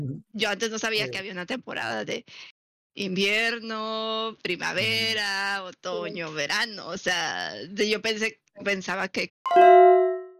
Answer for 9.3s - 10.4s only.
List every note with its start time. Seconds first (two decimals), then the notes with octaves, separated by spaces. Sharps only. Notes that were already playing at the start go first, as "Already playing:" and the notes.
9.46 C6
9.51 F5
9.56 F#4
9.61 E5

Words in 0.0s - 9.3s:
yo antes no sabía Sí. que había una temporada de invierno, primavera, otoño, verano. O sea, yo pensé, pensaba que,